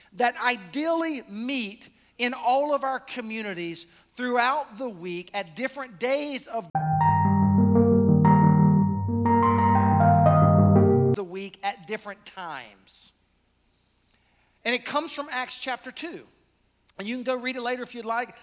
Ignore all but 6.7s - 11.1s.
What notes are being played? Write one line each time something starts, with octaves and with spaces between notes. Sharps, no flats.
D#3 G5
G2
A#5
G2
G3
G2
A#3
A#3
G3
D#3
G3 A#5
D#3
G3
G2
G2
A#3
A#3 A#5
G2 C6
G2 A#5
G2 G5
D#3
F5
G2
D#3 D#5
G2
G2
A#3 G4
C3